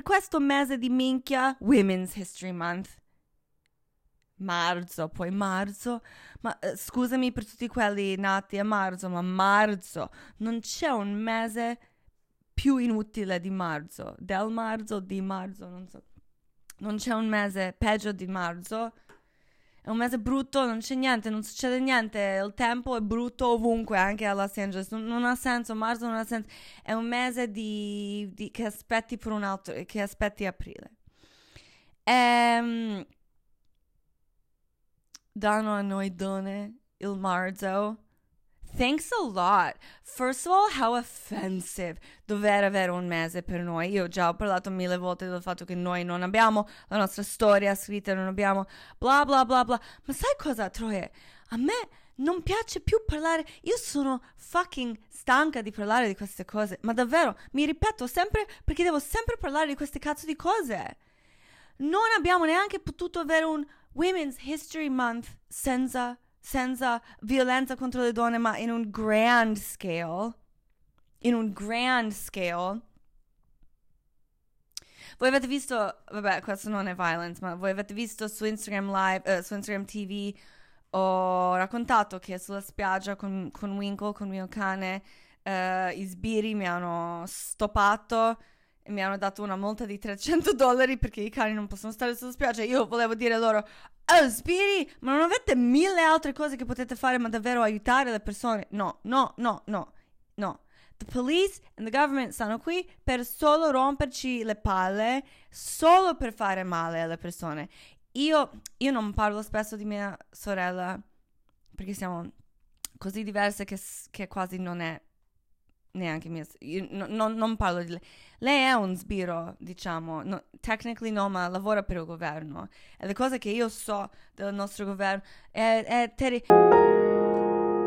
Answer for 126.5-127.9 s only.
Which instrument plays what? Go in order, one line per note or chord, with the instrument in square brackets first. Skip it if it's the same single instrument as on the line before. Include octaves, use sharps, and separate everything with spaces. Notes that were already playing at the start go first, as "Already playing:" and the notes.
Already playing: [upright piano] F3 G#3 [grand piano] F#4 G#4 F#5 G#5
[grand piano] A#4 A#5